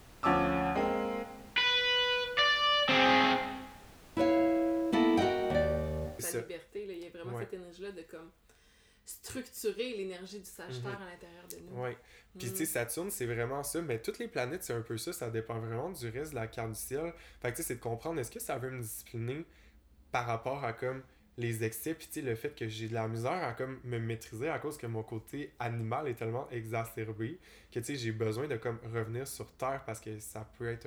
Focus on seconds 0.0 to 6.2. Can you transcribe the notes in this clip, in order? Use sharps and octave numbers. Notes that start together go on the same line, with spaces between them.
D2 F3 C#4 A5 D6 E6
G#3 A#3 C4
B4
D5
C4 G#4
E4 B4 C#5 F5
A#3 B3 E4 A4
F#4 A#4 D#5 F#5 G5
D#2 D5